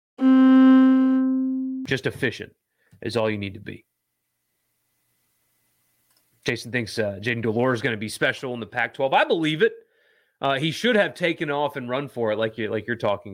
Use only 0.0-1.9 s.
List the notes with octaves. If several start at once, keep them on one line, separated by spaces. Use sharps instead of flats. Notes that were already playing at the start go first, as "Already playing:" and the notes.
C4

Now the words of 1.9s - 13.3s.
Just efficient is all you need to be. Jason thinks uh, Jayden de Laura is going to be special in the Pac-12. I believe it. Uh, he should have taken off and run for it, like you like you're talking